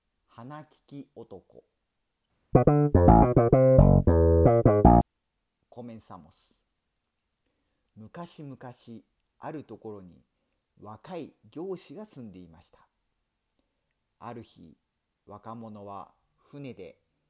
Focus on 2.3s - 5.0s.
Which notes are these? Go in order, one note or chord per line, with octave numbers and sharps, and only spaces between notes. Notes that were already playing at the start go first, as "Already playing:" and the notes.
B2
D3
F2
A1
B2
A#2
C3
F#1
E2
A#2
G#2
A#1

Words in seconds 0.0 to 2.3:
花利き男